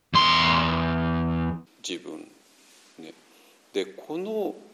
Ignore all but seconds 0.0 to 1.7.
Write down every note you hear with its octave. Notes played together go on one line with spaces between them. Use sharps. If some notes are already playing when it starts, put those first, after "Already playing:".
E2 C6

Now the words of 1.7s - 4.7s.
自分、ね、でこの